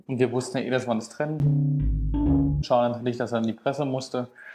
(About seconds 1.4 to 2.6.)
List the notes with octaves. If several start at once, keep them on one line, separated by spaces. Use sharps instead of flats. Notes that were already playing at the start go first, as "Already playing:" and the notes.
Already playing: D3 C4
G#1
D4
D2 C#4